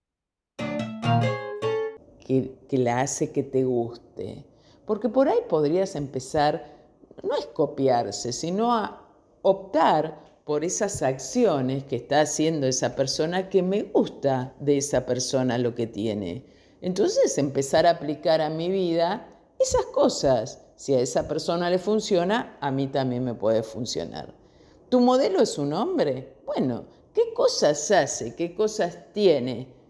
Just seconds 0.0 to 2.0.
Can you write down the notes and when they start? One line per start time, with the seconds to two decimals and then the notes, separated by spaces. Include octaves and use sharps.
0.59 D2 F#3 D4
0.79 E5
1.02 A#2 D#3 F5
1.21 G#4 C5 C#5
1.62 C#4 A4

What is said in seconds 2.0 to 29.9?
que la hace que te guste? Porque por ahí podrías empezar, no es copiarse, sino a optar por esas acciones que está haciendo esa persona que me gusta de esa persona lo que tiene. Entonces empezar a aplicar a mi vida esas cosas. Si a esa persona le funciona, a mí también me puede funcionar. ¿Tu modelo es un hombre? Bueno, ¿qué cosas hace? ¿Qué cosas tiene